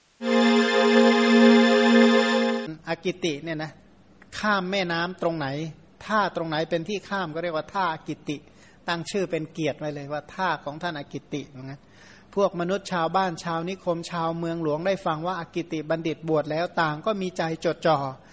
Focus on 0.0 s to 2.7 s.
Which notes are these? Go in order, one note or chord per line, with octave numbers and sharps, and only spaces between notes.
A#3 G#4 C5 A6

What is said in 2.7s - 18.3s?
อากิติเนี่ยนะข้ามแม่น้ำตรงไหนท่าตรงไหนเป็นที่ข้ามก็เรียกว่าท่าอากิติตั้งชื่อเป็นเกียรติไว้เลยว่าท่าของท่านอากิติเหมือนกันพวกมนุษย์ชาวบ้านชาวนิคมชาวเมืองหลวงได้ฟังว่าอากิติบัณฑิตบวชแล้วต่างก็มีใจจดจ่อ